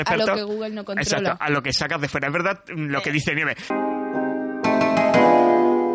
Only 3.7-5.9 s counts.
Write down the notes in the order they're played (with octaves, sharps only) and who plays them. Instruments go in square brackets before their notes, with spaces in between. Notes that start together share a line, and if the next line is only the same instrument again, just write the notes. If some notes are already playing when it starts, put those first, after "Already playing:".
Already playing: [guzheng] G#3 [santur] C4 D#4 G4
[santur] C4 D#4 G4
[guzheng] A3 [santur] C4 D#4 G4
[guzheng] A3
G#3
[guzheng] G#3 [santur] B3 D4 F4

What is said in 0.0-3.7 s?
lo expertos. que Google no controla. Exacto, a lo que sacas de fuera. Es verdad mm, lo que dice Nieve.